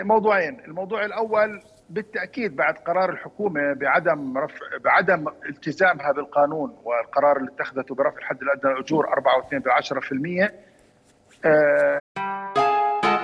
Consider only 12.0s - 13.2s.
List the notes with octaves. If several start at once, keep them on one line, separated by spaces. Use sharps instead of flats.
G3
G#4 F5 G#5 A5
G#3 F4 A4 D#5 F#5 A5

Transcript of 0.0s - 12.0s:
موضوعين، الموضوع الأول بالتأكيد بعد قرار الحكومة بعدم رفع بعدم التزامها بالقانون والقرار اللي اتخذته برفع الحد الأدنى للاجور 4.2% آه